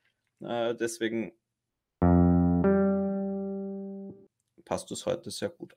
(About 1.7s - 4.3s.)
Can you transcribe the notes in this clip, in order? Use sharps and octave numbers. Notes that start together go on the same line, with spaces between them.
F2
G3